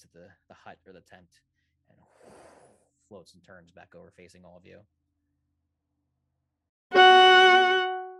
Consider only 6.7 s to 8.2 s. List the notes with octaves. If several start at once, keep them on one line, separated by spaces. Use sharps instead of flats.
F#4 F#5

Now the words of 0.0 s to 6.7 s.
at the, the hut or the tent, and floats and turns back over facing all of you.